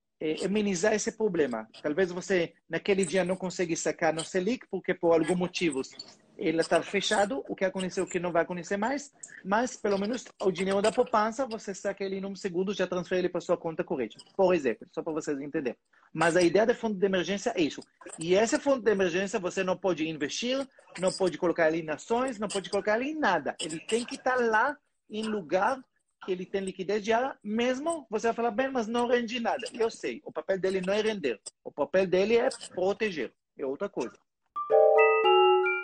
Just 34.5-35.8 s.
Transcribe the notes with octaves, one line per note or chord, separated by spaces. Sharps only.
D6
A4 C5 D5 D#5 G5
A4 A#5 D#6 B6 E7
F#4 G#5 E6 F7
F6 D7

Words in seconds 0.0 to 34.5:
é, amenizar esse problema. Talvez você, naquele dia, não consiga sacar no Selic, porque por algum motivo ele está fechado, o que aconteceu, o que não vai acontecer mais, mas pelo menos o dinheiro da poupança, você saca ele em um segundo, já transfere ele para sua conta corrente. Por exemplo, só para vocês entenderem. Mas a ideia do fundo de emergência é isso. E esse fundo de emergência você não pode investir, não pode colocar ele em ações, não pode colocar ele em nada. Ele tem que estar lá em lugar que ele tem liquidez diária, mesmo você vai falar, bem, mas não rende nada. Eu sei, o papel dele não é render. O papel dele é proteger. É outra coisa.